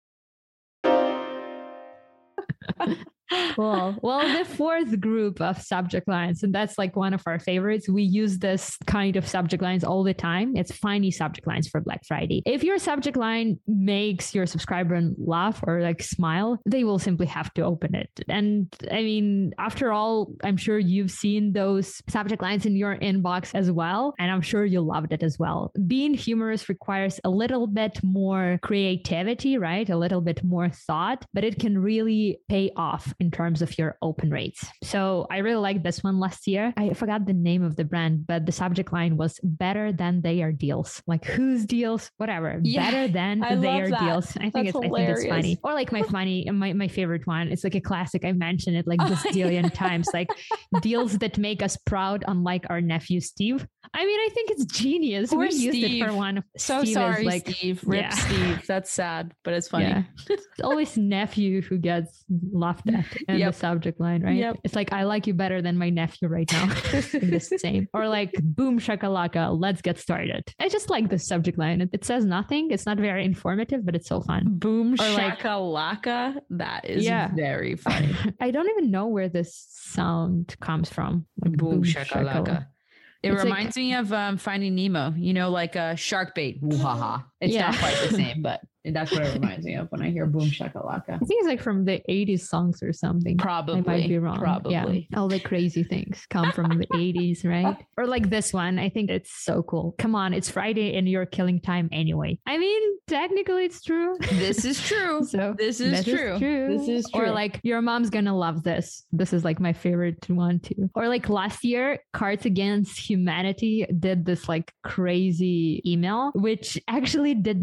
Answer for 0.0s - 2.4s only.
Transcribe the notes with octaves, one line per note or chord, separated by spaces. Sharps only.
C4 D#4 F4 G4 C5 D5